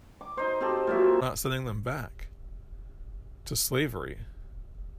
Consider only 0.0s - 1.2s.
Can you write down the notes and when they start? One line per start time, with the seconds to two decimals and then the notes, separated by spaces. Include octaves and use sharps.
0.21 D6
0.37 D#4 C5
0.61 C4 G4 A4
0.87 A#2 F#3 E5